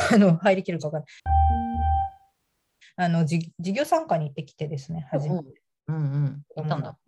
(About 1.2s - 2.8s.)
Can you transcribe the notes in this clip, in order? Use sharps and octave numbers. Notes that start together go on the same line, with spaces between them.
D#2 G5
A#3
D#2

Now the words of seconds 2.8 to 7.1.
あのじ事業参加に行ってきてですね、初めて。うんうん。行ったんだ。